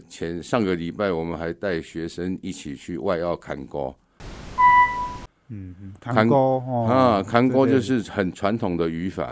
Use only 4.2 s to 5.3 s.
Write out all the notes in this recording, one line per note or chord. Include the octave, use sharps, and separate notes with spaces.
B5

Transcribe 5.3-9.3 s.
嗯嗯，砍钩啊，砍钩就是很传统的语法。